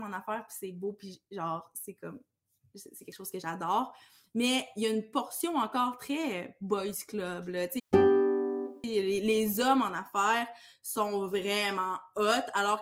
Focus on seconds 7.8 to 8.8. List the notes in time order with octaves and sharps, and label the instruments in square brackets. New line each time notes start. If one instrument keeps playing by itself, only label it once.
[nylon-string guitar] B3 D4 G4